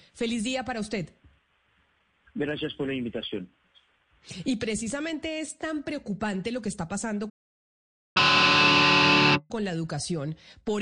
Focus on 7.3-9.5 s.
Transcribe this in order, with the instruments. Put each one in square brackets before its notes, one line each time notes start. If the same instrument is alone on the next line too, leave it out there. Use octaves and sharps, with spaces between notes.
[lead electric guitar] D3 F#3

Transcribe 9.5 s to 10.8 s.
con la educación, por